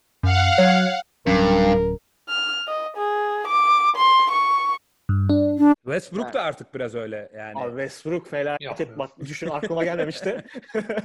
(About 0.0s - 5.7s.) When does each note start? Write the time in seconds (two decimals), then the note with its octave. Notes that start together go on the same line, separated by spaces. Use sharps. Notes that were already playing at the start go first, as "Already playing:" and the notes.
0.23 F#2 F5 F#5
0.58 F#3 C#5
1.27 D1 G2 F#3 C#4 A#4
2.29 F6
2.67 D#5
2.97 G#4
3.48 D6
3.96 C6
4.31 C#6
5.09 G2
5.30 D4
5.58 D4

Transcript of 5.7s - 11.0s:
Westbrook da artık biraz öyle yani. Abi Westbrook felaket bak düşün aklıma gelmemişti.